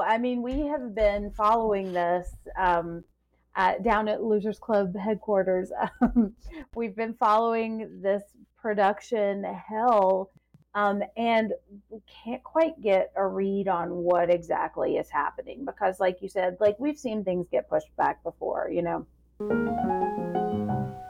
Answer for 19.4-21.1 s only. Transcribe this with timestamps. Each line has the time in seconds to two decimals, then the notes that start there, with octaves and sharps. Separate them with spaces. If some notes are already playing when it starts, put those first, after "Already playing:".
Already playing: G#3
19.50 D#2 A#4
19.66 D#2 F5
19.78 F#5
19.83 F#3
19.89 G#5
20.01 G#3 G#5
20.18 F3
20.35 G#3 F#5
20.52 G#2
20.69 C2 F#5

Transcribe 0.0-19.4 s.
I mean, we have been following this um down at Losers Club headquarters. Um, we've been following this production hell, um, and we can't quite get a read on what exactly is happening because, like you said, like we've seen things get pushed back before, you know,